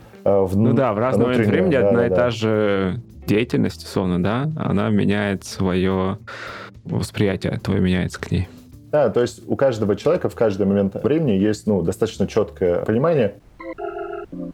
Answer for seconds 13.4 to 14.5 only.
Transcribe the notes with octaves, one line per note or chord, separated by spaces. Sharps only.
E4 C5 B5 C6
F4 G4 G#4 E5 F5
F3 C4 D4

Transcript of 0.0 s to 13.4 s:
э, вну... Ну да, в разный момент времени да, одна да, и да. та же деятельность, условно, да, она меняет свое восприятие твое меняется к ней. Да, то есть у каждого человека в каждый момент времени есть ну, достаточно четкое понимание,